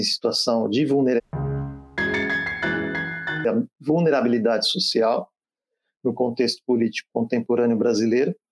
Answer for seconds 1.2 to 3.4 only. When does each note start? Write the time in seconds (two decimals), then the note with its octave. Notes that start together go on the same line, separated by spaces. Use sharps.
1.33 C#2 C#3 G#3
1.98 F#2 E3 G#3 G#6 C7
2.14 A6 C#7
2.30 G#6 C7
2.46 G#6 C7
2.62 F#2 E3 G#3 F#6 A6
2.95 G#6 C7
3.27 D#3 F#6 A6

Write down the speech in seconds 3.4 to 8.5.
vulnerabilidade social no contexto político contemporâneo brasileiro,